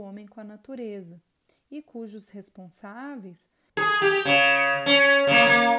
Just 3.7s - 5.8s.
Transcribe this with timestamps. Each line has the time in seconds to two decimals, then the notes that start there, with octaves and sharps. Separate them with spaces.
3.77 G#4
4.02 G4
4.25 C#3
4.86 C#4
5.27 C#3 A#3
5.47 A#3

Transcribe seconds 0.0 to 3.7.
homem com a natureza e cujos responsáveis